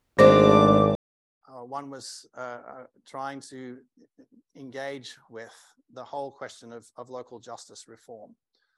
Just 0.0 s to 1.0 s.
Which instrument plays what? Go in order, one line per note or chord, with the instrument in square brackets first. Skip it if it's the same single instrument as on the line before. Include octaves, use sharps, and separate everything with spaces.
[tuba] G#1 [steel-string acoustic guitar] G#3 A3 D4 [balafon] C5 [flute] D6